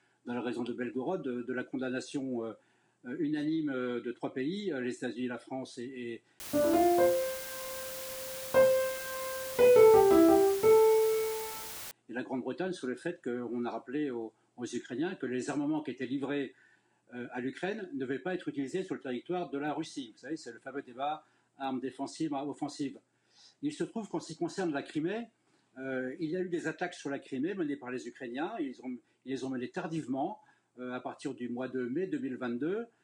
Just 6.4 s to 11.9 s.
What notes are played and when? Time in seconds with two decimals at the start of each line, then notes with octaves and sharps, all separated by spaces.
6.53 D4
6.64 E4
6.73 F4
6.98 C5
8.54 C5
9.59 B4
9.76 A4
9.94 G4
10.11 E4
10.28 G4
10.63 A4